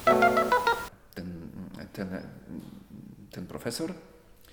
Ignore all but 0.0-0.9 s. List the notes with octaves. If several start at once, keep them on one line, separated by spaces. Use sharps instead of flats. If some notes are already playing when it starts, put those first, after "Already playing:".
B2 F#3 A3 E5
F5
E5
B4
A#4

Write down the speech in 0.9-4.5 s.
ten, ten, ten profesor.